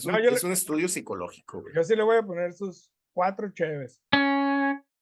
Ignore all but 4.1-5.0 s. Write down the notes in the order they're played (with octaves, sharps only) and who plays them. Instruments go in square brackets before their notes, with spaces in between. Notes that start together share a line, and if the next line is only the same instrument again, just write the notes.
[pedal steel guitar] C#4